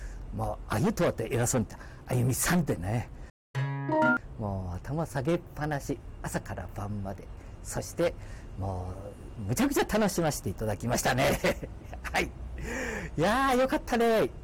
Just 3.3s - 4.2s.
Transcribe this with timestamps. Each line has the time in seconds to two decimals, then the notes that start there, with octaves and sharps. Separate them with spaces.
3.55 C#3
3.89 D#4 A#5
4.02 B3 F6